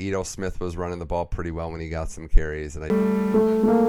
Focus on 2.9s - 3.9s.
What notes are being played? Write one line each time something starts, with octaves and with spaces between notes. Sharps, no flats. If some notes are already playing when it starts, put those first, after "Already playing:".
Already playing: G3 A3
A3
A3
A#3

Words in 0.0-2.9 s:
Ito Smith was running the ball pretty well when he got some carries, and I